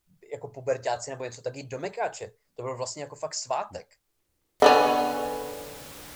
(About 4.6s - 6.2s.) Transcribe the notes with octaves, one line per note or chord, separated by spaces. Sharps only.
D3 B3 C#4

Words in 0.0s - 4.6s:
jako pubertáci nebo něco, tak jít do Mekáče. To byl vlastně jako fakt svátek.